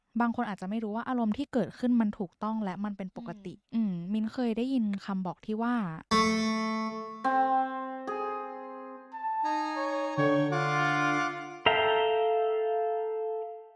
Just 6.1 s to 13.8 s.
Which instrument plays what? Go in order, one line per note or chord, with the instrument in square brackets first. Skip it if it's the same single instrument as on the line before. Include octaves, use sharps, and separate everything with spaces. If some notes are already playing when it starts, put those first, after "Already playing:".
[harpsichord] A3
[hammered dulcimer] C4
G#4
[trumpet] A5
[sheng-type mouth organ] D#4 G#5 A#5
[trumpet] C#5
[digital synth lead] D3 [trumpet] C#5 [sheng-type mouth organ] G5 C#6
[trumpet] F4 [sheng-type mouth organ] F#5 D6
[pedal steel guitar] A4 E5 F5 G5 A#5